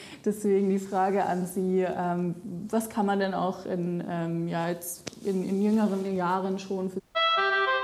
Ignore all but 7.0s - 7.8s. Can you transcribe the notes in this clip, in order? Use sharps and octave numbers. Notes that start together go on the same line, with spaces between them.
E5
G4
G4
C5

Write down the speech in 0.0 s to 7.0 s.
Deswegen die Frage an Sie, ähm, was kann man denn auch in, ähm, ja, jetzt in, in jüngeren Jahren schon für